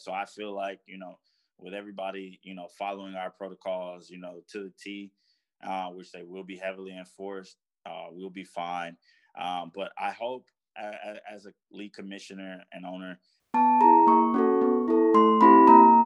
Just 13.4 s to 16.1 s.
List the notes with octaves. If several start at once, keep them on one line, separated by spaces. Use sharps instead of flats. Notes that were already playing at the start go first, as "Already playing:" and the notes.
B3 A5
E4 G#4 A#5
A#3 C#6
C#4 F#4 A4
B3
E4 A4
A3 C6
C4 E4 G4 B5
A#3 A#5